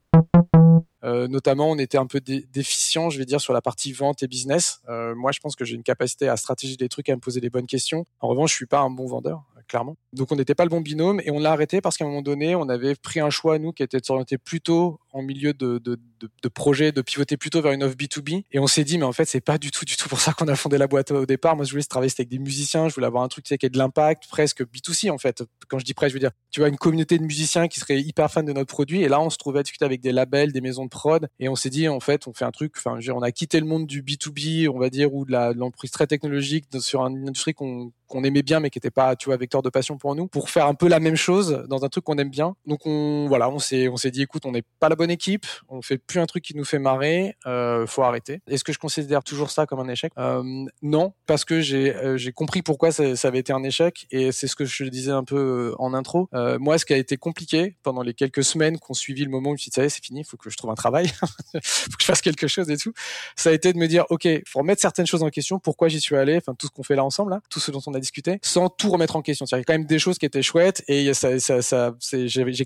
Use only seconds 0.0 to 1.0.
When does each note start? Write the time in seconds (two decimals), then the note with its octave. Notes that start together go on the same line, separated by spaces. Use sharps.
0.14 E3
0.34 F3
0.54 E3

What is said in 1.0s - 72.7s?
Notamment, on était un peu déficient, je vais dire, sur la partie vente et business. Euh, moi, je pense que j'ai une capacité à stratégiser des trucs, à me poser les bonnes questions. En revanche, je suis pas un bon vendeur, clairement. Donc on n'était pas le bon binôme et on l'a arrêté parce qu'à un moment donné, on avait pris un choix nous qui était de s'orienter plutôt en milieu de, de, de, de projet, de pivoter plutôt vers une offre B2B. Et on s'est dit, mais en fait, c'est pas du tout, du tout pour ça qu'on a fondé la boîte au départ. Moi, je voulais travailler avec des musiciens, je voulais avoir un truc qui ait de l'impact, presque B2C en fait. Quand je dis presque, je veux dire, tu vois, une communauté de musiciens qui seraient hyper fans de notre produit. Et là, on se trouvait à discuter avec des labels, des maisons de prod, et on s'est dit, en fait, on fait un truc. Enfin, on a quitté le monde du B2B, on va dire, ou de l'entreprise très technologique sur une industrie qu'on qu'on aimait bien mais qui était pas tu vois vecteur de passion pour nous pour faire un peu la même chose dans un truc qu'on aime bien. Donc on voilà on s'est on s'est dit écoute on n'est pas la bonne équipe on fait plus un truc qui nous fait marrer euh, faut arrêter. Est-ce que je considère toujours ça comme un échec? Euh, non parce que j'ai euh, j'ai compris pourquoi ça, ça, avait été un échec et c'est ce que je disais un peu euh, en intro. Euh, moi ce qui a été compliqué pendant les quelques semaines qu'on suivi le moment où je me suis dit ça c'est fini faut que je trouve un travail faut que je fasse quelque chose et tout ça a été de me dire ok faut remettre certaines choses en question pourquoi j'y suis allé enfin tout ce qu'on fait là ensemble là tout ce dont on a discuté, sans tout remettre en question. Il y a quand même des choses qui étaient chouettes et ça, ça, ça j'ai